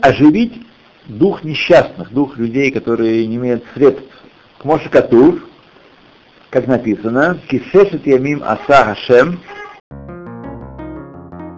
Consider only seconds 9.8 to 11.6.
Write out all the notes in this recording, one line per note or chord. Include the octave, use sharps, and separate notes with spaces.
C#2
F3
A#2
C2 C#4
C2
F3 D#4
C#3
F2
F2
D#4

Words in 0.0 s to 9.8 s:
оживить дух несчастных, дух людей, которые не имеют средств. К Моше Катур, как написано, Кисешет Ямим Аса Хашем,